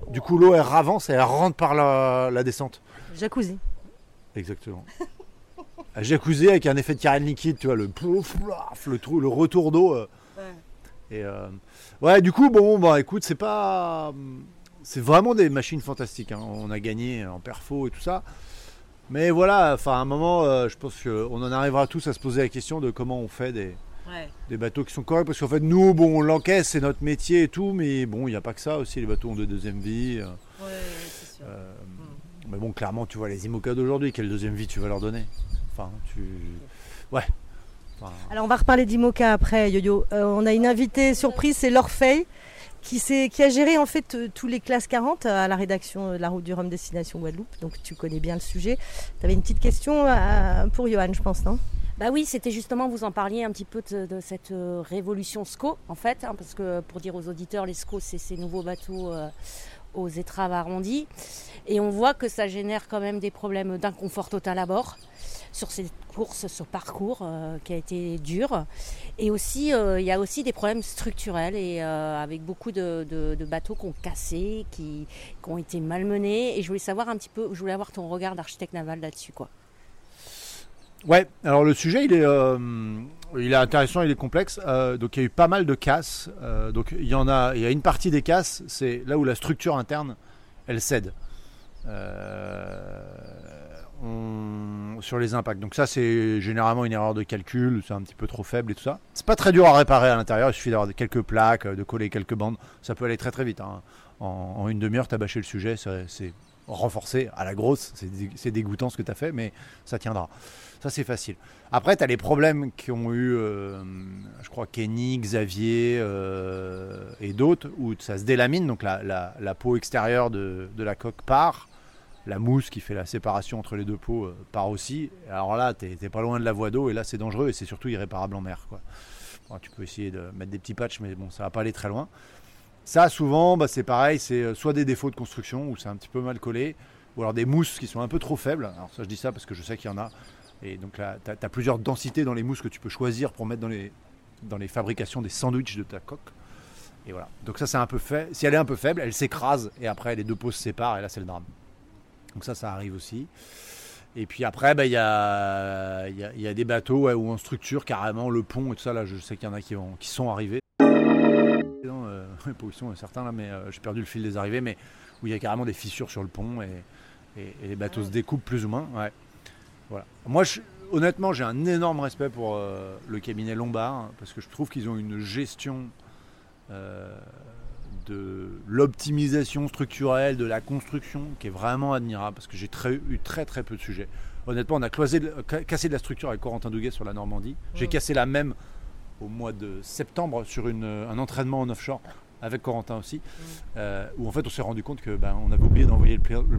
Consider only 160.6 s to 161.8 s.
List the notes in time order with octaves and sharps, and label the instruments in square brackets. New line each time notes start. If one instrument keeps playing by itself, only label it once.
[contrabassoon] D#2 [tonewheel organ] A#3 E4 D#5 [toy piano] C#4 [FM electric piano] G#4 D5